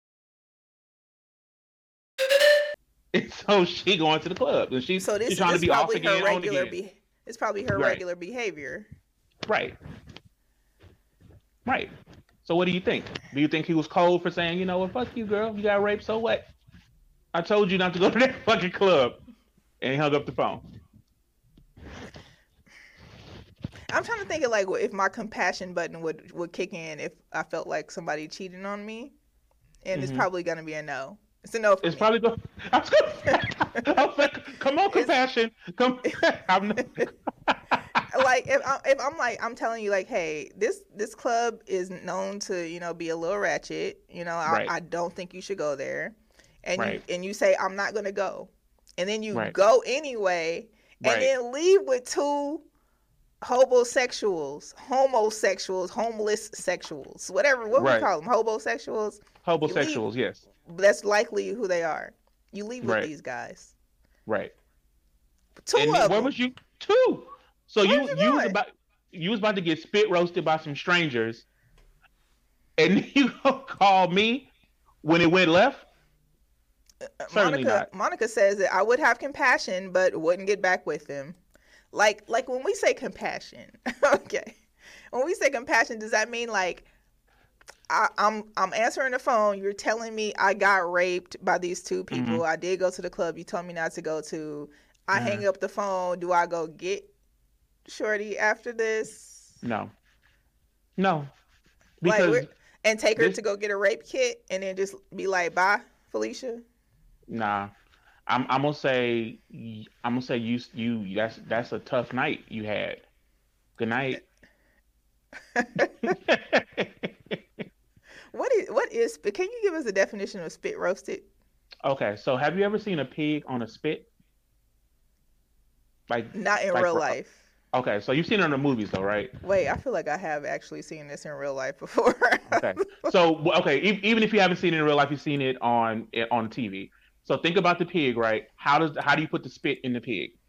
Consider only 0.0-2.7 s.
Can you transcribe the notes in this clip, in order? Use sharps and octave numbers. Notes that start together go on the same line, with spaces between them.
C5
C#5
D5